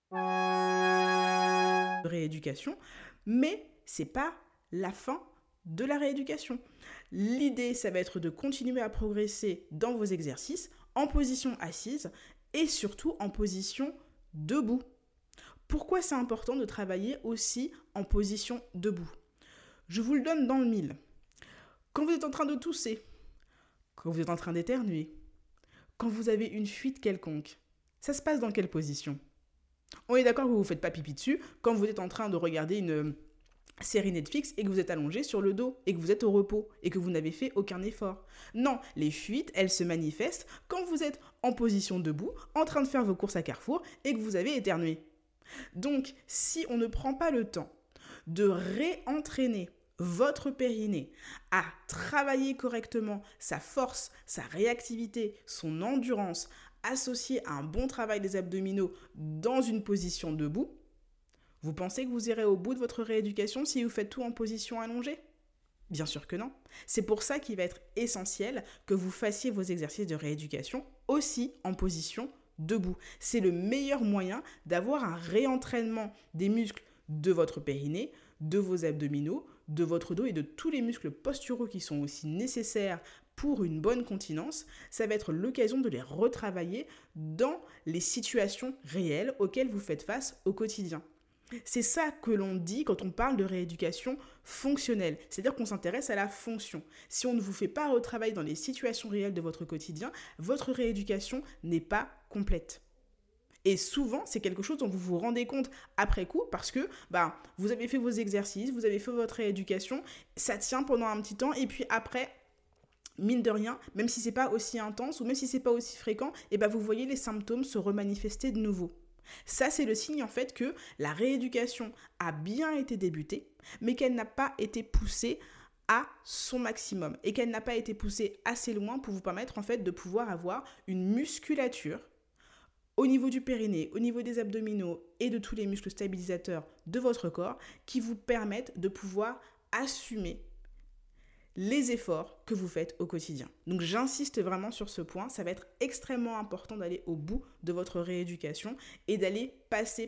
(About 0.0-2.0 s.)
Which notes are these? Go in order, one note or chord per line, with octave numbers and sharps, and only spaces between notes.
F#3 F#4 G#5